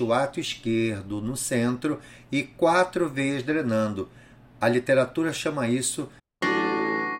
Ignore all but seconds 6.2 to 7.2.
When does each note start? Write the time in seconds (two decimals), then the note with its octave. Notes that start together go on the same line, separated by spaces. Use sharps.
6.42 A1 E3 F#3 D4 F#4 C#6 A#6 C7